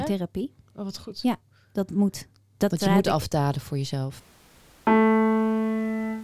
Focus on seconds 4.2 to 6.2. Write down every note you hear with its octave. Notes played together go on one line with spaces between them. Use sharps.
A3